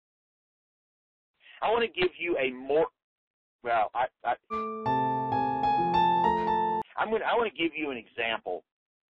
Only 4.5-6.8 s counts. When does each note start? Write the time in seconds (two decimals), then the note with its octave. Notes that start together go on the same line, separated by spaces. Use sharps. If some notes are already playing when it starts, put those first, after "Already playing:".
Already playing: A3 D6
4.85 C3 A5
5.32 C3 G#5
5.63 G#5
5.78 F3
5.94 A5
6.24 A3 A#5
6.47 A5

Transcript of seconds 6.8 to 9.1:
I'm going I want to give you an example